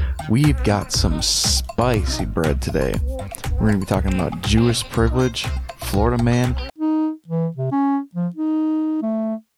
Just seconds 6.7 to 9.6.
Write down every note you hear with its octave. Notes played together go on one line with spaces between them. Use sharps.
D#4
E3
C3
C#4
F3
D#4
A3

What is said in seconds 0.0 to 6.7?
We've got some spicy bread today. We're going to be talking about Jewish privilege, Florida man,